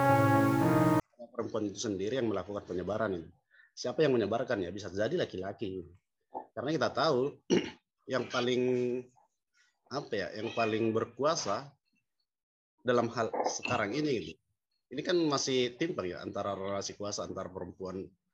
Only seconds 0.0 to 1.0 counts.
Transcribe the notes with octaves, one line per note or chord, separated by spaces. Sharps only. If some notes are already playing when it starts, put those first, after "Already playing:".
Already playing: C3 C#4
A2
A3
A#1 D#4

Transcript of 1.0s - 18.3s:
Perempuan itu sendiri yang melakukan penyebaran ini. Siapa yang menyebarkan ya? Bisa jadi laki-laki karena kita tahu yang paling apa ya yang paling berkuasa dalam hal sekarang ini gitu. Ini kan masih timpang ya antara relasi kuasa antara perempuan